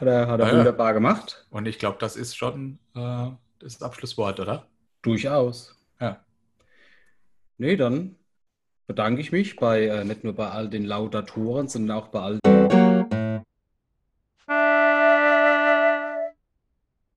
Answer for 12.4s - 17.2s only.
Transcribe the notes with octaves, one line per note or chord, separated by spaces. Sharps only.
E2 G3 C4 F#4 A4
F#3 A#3 F#4 G4 C#5
A2
D4 D5 E5